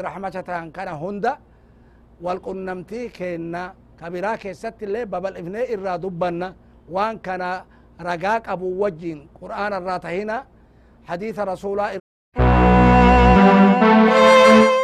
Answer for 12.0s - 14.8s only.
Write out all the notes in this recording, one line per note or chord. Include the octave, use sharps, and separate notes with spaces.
B1 F#3 B3
G3
A3
C5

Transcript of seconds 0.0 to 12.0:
rahmata tayan kana hunda walqunnamtii keenna kabiraa keessatti illee babal'ifnee irraa dubbanna waan kana ragaa qabu wajjin qur'aan irraa tahina حديث رسول